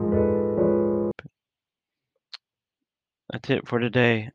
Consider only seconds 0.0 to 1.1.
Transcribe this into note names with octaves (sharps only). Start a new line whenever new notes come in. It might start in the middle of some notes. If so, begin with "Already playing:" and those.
Already playing: G#2 F3 G#3 A#4
G#2 A4 B4
F3 G#3 B4 C#5